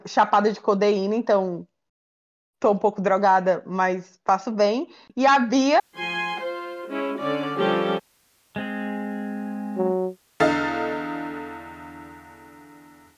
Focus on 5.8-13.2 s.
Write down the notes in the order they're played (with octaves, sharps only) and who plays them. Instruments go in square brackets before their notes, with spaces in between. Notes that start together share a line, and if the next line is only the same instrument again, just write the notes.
[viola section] F3 G#5 C6
F4 C5
G#3 C#4 E4
D3 C#4 D5
F3 G3 A#3 C#4 G4 A4
[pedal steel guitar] G#3 C4 G#4
[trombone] F#3
[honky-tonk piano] E2 D3 A4 D#5 F5 A6